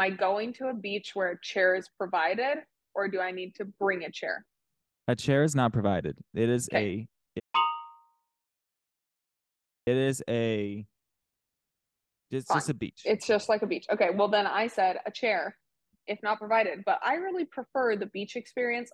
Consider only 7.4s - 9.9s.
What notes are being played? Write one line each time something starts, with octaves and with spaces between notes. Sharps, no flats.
A#5 C6 D#6 C#7 F7 F#7